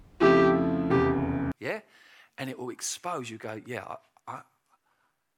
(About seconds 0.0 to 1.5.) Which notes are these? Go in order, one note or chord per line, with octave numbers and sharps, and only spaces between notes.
F2 C#3 F3 A3 E4 G4
F1 E2 C#3 G4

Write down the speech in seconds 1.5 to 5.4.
yeah? And it will expose you, go, yeah, I, I,